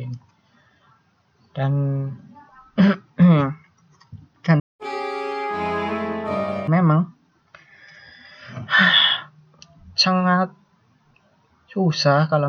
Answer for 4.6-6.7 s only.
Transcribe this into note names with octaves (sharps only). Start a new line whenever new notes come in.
C#4 G4 G#4
F2 G#3 E4
A3
G2 C#3 D5 D#5